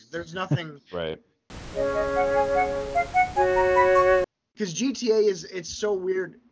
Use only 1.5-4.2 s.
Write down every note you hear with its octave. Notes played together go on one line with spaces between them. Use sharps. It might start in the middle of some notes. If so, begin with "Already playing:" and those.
C#4 G#4 C#5 D#5
D#5
F#5
G#5
F#5
F5
F#5
F#4 C#5 G#5
A#5
B5
C#6